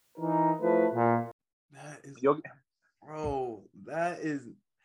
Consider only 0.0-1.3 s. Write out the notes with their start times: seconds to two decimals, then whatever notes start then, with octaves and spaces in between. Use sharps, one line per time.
0.19 E3 D#4 A#4
0.61 F3 A3 E4 B4
0.94 A#2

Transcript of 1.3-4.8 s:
That is, bro. That is.